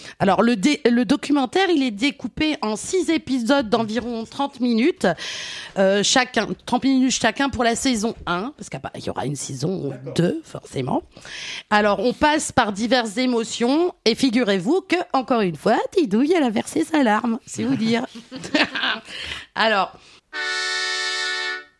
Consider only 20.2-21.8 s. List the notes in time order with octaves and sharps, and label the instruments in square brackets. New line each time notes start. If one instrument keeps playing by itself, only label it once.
[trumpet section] D4 F#4 A4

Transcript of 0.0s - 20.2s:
Alors le, dé- le documentaire il est découpé en six épisodes d'environ 30 minutes, euh, chacun 30 minutes chacun pour la saison 1 parce qu'il y aura une saison 2 forcément. Alors on passe par diverses émotions et figurez-vous que encore une fois Tidouille elle a versé sa larme, c'est vous dire. Alors